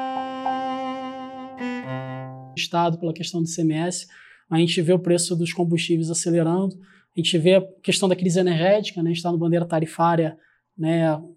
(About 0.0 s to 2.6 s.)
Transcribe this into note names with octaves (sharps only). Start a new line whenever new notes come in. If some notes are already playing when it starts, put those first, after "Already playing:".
Already playing: C4 G5
G5
G5
B3
C3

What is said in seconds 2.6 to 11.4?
estado pela questão do ICMS. A gente vê o preço dos combustíveis acelerando. A gente vê a questão da crise energética, né, a gente está no bandeira tarifária né,